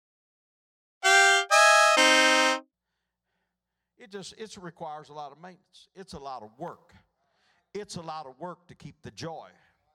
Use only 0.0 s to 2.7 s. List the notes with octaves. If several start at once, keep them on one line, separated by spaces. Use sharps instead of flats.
G4 F5 G5
D#5 E5 G#5
C4 D#4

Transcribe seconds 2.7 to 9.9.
It just it requires a lot of maintenance. It's a lot of work. It's a lot of work to keep the joy.